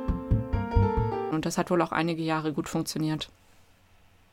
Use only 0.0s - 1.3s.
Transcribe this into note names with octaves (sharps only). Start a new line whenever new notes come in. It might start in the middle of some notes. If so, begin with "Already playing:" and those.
Already playing: A#3 C4 A4 C5
F3
A2
G2 A#3 A#4
G2 A#4
A4
A2
G4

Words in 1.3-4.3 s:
Und das hat wohl auch einige Jahre gut funktioniert.